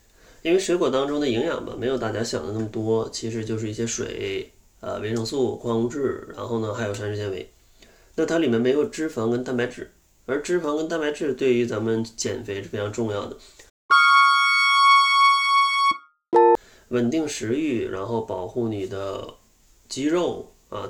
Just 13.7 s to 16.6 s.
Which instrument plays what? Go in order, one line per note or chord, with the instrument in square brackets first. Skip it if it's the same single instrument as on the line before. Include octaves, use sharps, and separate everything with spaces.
[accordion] C#6 [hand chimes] D#6 F6
[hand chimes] F4 A#4 A5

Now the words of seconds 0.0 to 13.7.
因为水果当中的营养吧，没有大家想的那么多，其实就是一些水、呃维生素、矿物质，然后呢还有膳食纤维。那它里面没有脂肪跟蛋白质，而脂肪跟蛋白质对于咱们减肥是非常重要的，